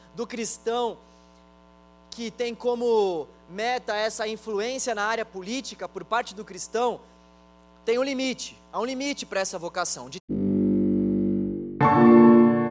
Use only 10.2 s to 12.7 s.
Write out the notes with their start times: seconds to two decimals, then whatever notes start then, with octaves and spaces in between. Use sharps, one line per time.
10.30 G1
11.81 D3 A5 C#6
11.96 A#2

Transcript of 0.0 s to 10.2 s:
do cristão que tem como meta essa influência na área política por parte do cristão, tem um limite, há um limite para essa vocação, de